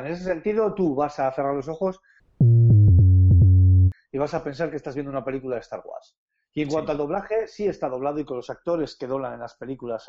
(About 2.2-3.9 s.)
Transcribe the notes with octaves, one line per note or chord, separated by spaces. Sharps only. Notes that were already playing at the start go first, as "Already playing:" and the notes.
A#2
G#2
F2
F#2
F2
F#2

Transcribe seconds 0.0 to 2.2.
en ese sentido, tú vas a cerrar los ojos